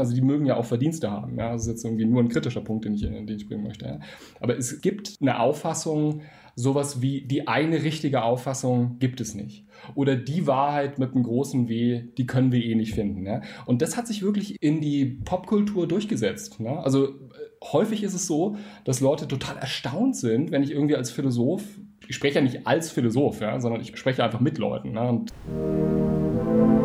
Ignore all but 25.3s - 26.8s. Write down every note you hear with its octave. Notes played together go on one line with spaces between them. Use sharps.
D#2 D#3 G3 A#3
C3 E3 A3 C4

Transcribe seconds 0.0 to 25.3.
Also die mögen ja auch Verdienste haben. Ja? Das ist jetzt irgendwie nur ein kritischer Punkt, den ich, den ich bringen möchte. Ja? Aber es gibt eine Auffassung, sowas wie die eine richtige Auffassung gibt es nicht. Oder die Wahrheit mit einem großen W, die können wir eh nicht finden. Ja? Und das hat sich wirklich in die Popkultur durchgesetzt. Ne? Also äh, häufig ist es so, dass Leute total erstaunt sind, wenn ich irgendwie als Philosoph ich spreche ja nicht als Philosoph, ja, sondern ich spreche einfach mit Leuten ne, und